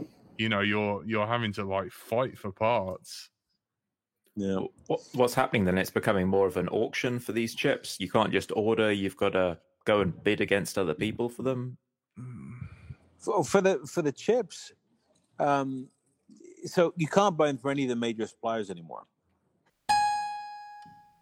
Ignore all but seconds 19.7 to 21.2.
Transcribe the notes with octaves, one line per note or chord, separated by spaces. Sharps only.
G#5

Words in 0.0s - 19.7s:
you know you're you're having to like fight for parts yeah. What, what's happening then? It's becoming more of an auction for these chips. You can't just order. You've got to go and bid against other people for them. For, for the for the chips, um, so you can't buy them from any of the major suppliers anymore.